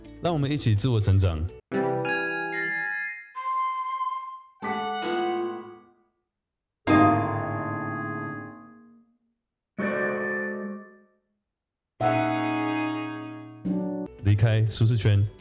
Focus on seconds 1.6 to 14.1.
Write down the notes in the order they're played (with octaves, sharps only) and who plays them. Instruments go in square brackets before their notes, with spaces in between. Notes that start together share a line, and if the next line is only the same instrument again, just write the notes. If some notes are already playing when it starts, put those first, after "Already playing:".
[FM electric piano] C3 [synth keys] E3 G3
[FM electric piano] G#5 F6 [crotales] G#6 D#7
[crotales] A6 A#6 C7
[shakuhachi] C6
[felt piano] G#3 D6 B6 [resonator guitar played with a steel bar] A4 [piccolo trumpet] F#5
[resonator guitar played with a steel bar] A2 B3 [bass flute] F4
[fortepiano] G#1 [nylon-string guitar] A2 D3 A3 [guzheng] A#3 D#5 [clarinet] G#4
[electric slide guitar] G#3 F#4 A4 C5 D5
[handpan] A#2 E5 F#5 [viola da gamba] C#4 D#4 G#4
[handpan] F#3 D4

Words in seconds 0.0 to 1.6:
让我们一起自我成长，